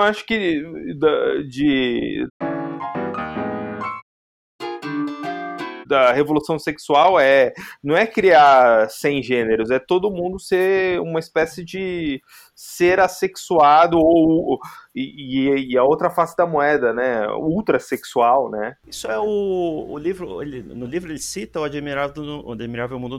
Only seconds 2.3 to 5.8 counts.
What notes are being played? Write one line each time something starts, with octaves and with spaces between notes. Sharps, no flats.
D3 E3 C#4 D4 E4
F5 G#5 A#5 C6
G2 E3 G3 B3 F#4
D#2 D#6
F2 A2 G#3 B3 D#4
C6 C#6 E6 C#7
F4 G#4 A#4 G#5
D3 D#3 G3 D4
D4
F3 G3 D4 G4 F5
A3 C4 E4 F#4